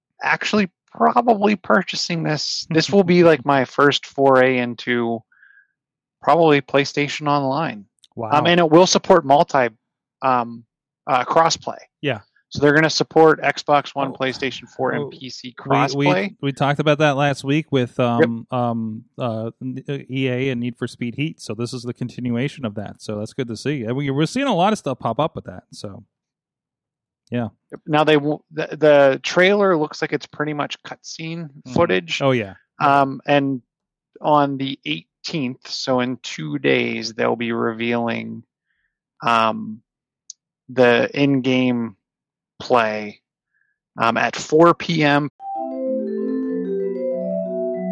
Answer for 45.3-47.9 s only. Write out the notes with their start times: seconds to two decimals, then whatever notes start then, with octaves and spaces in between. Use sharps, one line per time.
45.40 G5
45.55 C4 E4 E5
45.71 C5
45.86 A3 B4
45.99 G4
46.07 A4
46.18 C4 E4 B4
46.28 A4
46.43 A4
46.48 F#3 B4
46.65 G4
46.80 B3 F#4 B4
46.95 C5
47.11 F#3 E5
47.21 D5
47.31 E5
47.43 B3 F#4
47.74 F#3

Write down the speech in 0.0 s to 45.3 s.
actually probably purchasing this. This will be like my first foray into probably PlayStation Online. Wow. Um, and it will support multi um, uh, crossplay. Yeah. So they're going to support Xbox One, Oh. PlayStation 4, Oh, and PC we, crossplay. we we talked about that last week with um um uh EA and Need for Speed Heat. So this is the continuation of that. So that's good to see. And we, we're seeing a lot of stuff pop up with that. So yeah. Now they the, the trailer looks like it's pretty much cutscene Mhm. footage. oh yeah, Um, and on the 18th, so in two days, they'll be revealing um, the in-game play um, at 4 p.m.